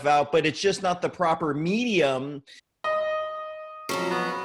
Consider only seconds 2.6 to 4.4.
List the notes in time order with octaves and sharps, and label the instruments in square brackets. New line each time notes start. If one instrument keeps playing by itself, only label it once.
[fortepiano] D#5
[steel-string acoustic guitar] F2 G#2 F#3 [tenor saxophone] C#4
[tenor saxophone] B3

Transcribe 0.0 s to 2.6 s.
out, but it's just not the proper medium